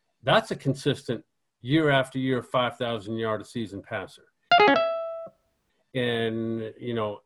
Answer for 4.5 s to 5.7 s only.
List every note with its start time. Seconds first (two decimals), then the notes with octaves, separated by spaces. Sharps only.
4.52 F5
4.60 G#4
4.68 C#4
4.76 E5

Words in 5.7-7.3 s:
And, you know,